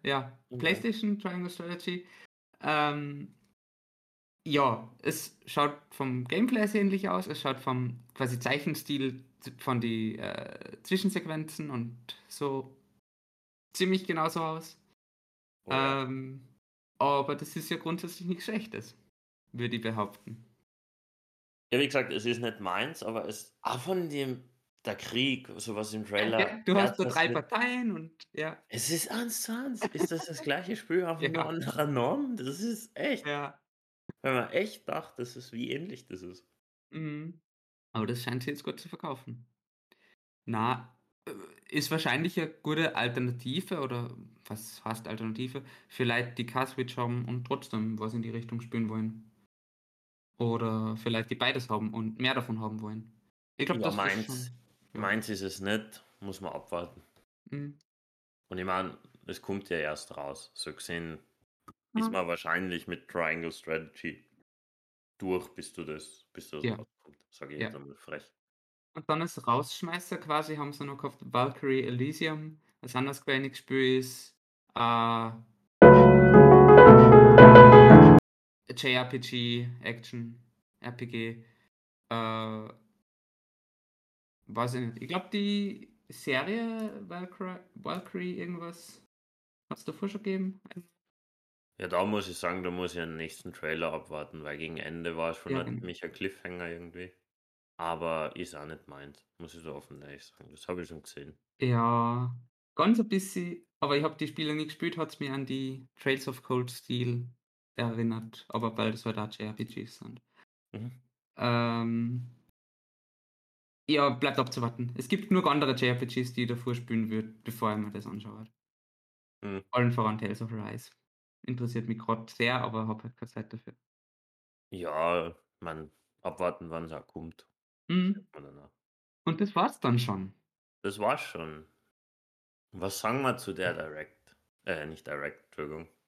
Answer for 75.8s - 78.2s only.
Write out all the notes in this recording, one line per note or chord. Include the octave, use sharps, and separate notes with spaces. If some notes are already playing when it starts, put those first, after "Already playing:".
C#2 C#3 F#3 A3 B4
C#2 C#3 F#3 A3 G#4
F#4
G#4
B4
C#2 B2 A3 A4
G#4
C#2 B2 A3 B4
B4
G#4
E2 D3 A3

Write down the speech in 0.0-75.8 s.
Ja. Okay. PlayStation Triangle Strategy. Ähm, ja, es schaut vom Gameplay sehr ähnlich aus. Es schaut vom quasi Zeichenstil von die äh, Zwischensequenzen und so ziemlich genauso aus. Oh, ja. Ähm, aber das ist ja grundsätzlich nichts Schlechtes, würde ich behaupten. ja, wie gesagt, es ist nicht meins, aber es auch von dem, der Krieg, sowas im Trailer. Ja, du hast so drei Parteien und ja, Es ist eins zu eins. Ist das das gleiche Spiel auf Ja. einer anderen Norm? Das ist echt. ja. Wenn man echt dachte, das ist wie ähnlich das ist. Mhm. Aber das scheint sie jetzt gut zu verkaufen. Na, äh, ist wahrscheinlich eine gute Alternative oder was heißt Alternative? Vielleicht die Car-Switch haben und trotzdem was in die Richtung spielen wollen. Oder vielleicht die beides haben und mehr davon haben wollen. Ich glaube, Ja, das ist meins, schon. Ja. meins ist es nicht, muss man abwarten. Mhm. Und ich meine, es kommt ja erst raus. So gesehen ist Ja. man wahrscheinlich mit Triangle Strategy durch, bis du das, bis das Ja. rauskommt. Sage ich Ja. jetzt einmal frech. Und dann als Rausschmeißer quasi haben sie noch gehabt Valkyrie Elysium. Ein anderes Square Enix Spiel ist äh,